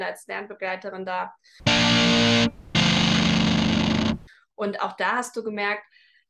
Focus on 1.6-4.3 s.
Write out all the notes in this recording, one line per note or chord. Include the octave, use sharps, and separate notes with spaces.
A#3 D4
D2 F3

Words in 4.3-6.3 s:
Und auch da hast du gemerkt,